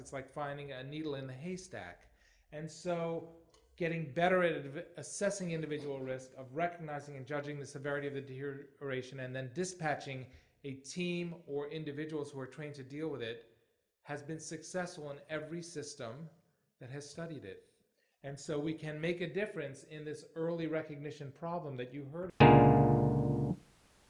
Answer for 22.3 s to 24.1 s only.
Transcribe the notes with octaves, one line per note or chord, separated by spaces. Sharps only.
C#2 A#2 D3 G#3 A#3 G#4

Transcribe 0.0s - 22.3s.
It's like finding a needle in the haystack. And so, getting better at assessing individual risk, of recognizing and judging the severity of the deterioration, and then dispatching a team or individuals who are trained to deal with it has been successful in every system that has studied it. And so we can make a difference in this early recognition problem that you heard